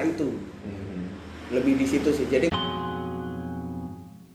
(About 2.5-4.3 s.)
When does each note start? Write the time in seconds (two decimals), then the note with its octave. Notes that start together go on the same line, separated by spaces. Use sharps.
2.52 F2 G#2 B2 F#3 G#4 C6